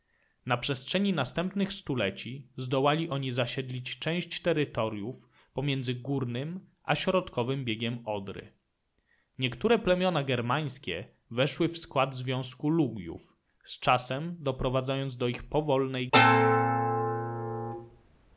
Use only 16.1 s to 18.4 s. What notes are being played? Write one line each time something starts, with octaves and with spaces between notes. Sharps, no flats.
A#2 C4 A4 A5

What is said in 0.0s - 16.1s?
Na przestrzeni następnych stuleci zdołali oni zasiedlić część terytoriów pomiędzy górnym a środkowym biegiem Odry. Niektóre plemiona germańskie weszły w skład Związku Lugiów, z czasem doprowadzając do ich powolnej